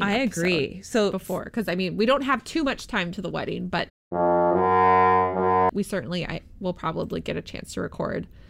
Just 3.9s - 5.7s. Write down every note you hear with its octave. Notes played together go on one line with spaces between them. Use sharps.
F2
F#2
F#2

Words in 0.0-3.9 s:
I agree. So, Before, because I mean, we don't have too much time to the wedding, but